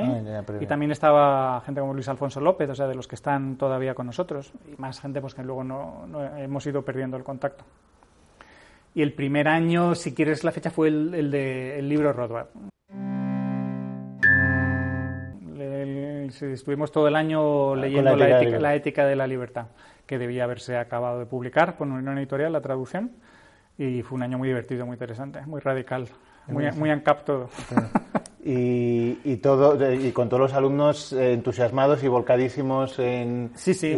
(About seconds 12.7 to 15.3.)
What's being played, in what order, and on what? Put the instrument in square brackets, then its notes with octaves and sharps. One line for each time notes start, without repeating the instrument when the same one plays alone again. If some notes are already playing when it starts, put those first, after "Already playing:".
[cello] C3 G3
[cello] F#2 C3 [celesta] G#6 A6